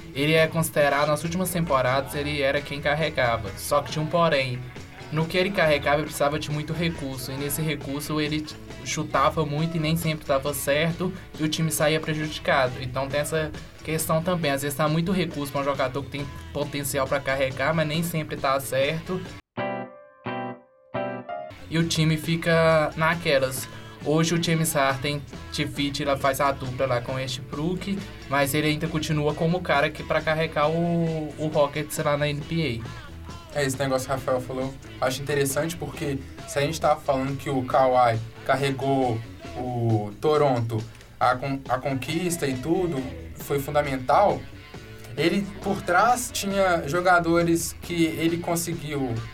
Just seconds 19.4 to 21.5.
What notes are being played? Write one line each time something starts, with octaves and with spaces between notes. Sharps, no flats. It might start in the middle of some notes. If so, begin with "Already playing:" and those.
B2 G3 C4 E4 G4 C5 D5
B2 G3 C4 E4 G4
B2 G3 C4 E4 G4 D5 E5
D#5 F5